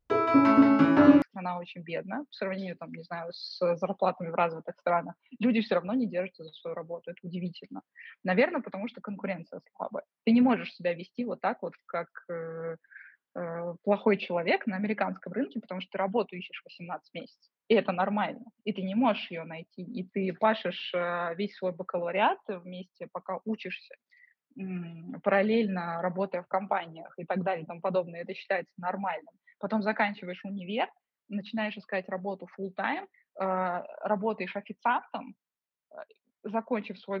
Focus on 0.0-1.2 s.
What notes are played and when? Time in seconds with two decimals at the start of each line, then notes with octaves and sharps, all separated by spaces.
0.10 E4 A4
0.27 E4
0.34 C#4
0.45 A3
0.57 C#4
0.62 A3
0.79 E3 C#4
0.97 F#2 D4
1.06 C#4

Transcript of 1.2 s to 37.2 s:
страна очень бедно, по сравнению, там, не знаю, с зарплатами в развитых странах, люди все равно не держатся за свою работу. Это удивительно. Наверное, потому что конкуренция слабая. Ты не можешь себя вести вот так вот, как э, э, плохой человек на американском рынке, потому что ты работу ищешь 18 месяцев. И это нормально. И ты не можешь ее найти. И ты пашешь э, весь свой бакалавриат вместе, пока учишься параллельно работая в компаниях и так далее и тому подобное, это считается нормальным. Потом заканчиваешь универ, начинаешь искать работу full-time, э, работаешь официантом, э, закончив свой